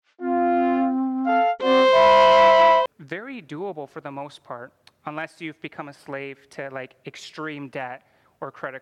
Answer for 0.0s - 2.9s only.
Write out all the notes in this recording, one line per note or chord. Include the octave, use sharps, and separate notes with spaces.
C4 F4
A4 F5
C4 F#4 C5 D5
E5 B5